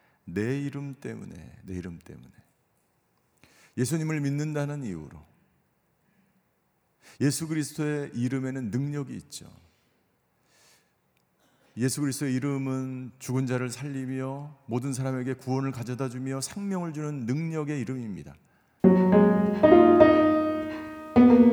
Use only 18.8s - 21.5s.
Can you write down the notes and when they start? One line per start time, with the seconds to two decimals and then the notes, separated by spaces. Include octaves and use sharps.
18.84 F#3
19.12 G#3
19.63 D#4
19.72 F4
20.00 D#4
21.16 B3
21.30 A#3